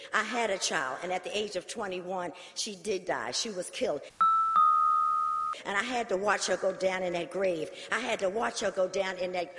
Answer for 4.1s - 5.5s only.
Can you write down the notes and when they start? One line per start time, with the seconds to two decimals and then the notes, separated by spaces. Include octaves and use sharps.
4.21 E6
4.56 D#6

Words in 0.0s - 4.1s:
I had a child and at the age of 21, she did die. She was killed.